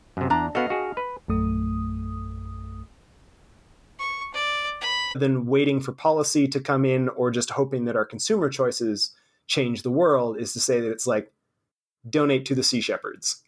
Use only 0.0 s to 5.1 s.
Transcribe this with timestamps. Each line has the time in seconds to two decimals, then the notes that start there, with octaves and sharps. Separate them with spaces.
0.17 F#2 C3
0.30 E2 D4 A#5
0.55 B3 F#4 A4 D#5 F5
0.70 F#4 G#4
0.97 B4
1.28 A#1 F#2 A3 D#6
3.99 C#6
4.34 D5
4.81 B5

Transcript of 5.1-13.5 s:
than waiting for policy to come in or just hoping that our consumer choices change the world is to say that it's like donate to the Sea Shepherds.